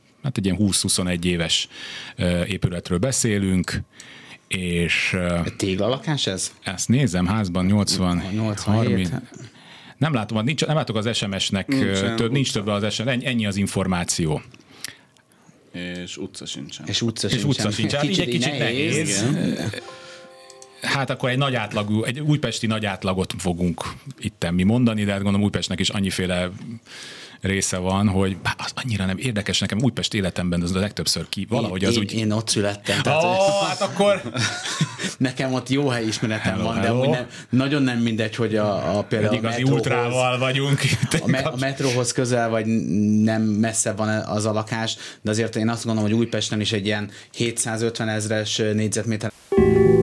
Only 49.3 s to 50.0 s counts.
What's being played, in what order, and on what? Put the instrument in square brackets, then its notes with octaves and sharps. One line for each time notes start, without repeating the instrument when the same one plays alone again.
[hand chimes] G4
[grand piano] A1 [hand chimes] F#4
[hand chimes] G4
[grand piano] E3